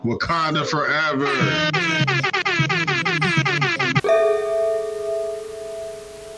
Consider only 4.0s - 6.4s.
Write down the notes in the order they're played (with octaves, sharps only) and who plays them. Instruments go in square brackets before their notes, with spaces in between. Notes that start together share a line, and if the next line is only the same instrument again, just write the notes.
[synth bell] G#4 A4 E5